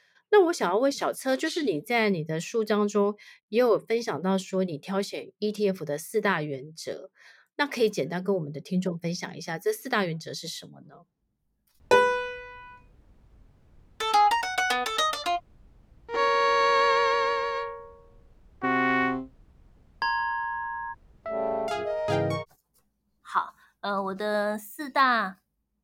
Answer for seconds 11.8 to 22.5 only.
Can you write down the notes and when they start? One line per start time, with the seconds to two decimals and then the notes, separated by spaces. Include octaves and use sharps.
11.91 B4
14.00 A4
14.14 G#4
14.31 A#5
14.43 F#5
14.58 F#5
14.70 B3
14.86 A4
14.98 D#5
15.13 D5
15.26 F4
16.11 A#4 C#5
18.63 C3 F#4
20.02 A#5 C6 G#6
21.26 C#3 G3 A3 E5
21.68 F#2 A#2 G#4 F5
21.85 A#4 D#5
22.08 G#2 C#3 E3 G#4 F5 G5
22.30 C#6